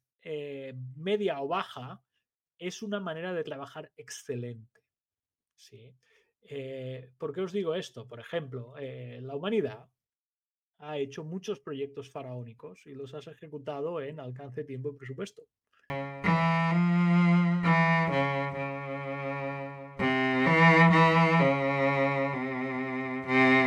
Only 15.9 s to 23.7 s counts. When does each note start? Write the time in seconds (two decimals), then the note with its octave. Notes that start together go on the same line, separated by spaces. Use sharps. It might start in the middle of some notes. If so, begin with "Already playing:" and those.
Already playing: C#3
16.24 E3
16.70 F3
17.64 E3
18.11 C#3
18.57 C#3
19.99 C3
20.46 E3
20.92 E3
21.39 C#3
22.33 C3
23.27 C3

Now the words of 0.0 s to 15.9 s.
eh, media o baja es una manera de trabajar excelente. ¿sí? ¿Por qué os digo esto? Por ejemplo, la humanidad ha hecho muchos proyectos faraónicos y los has ejecutado en alcance, tiempo y presupuesto.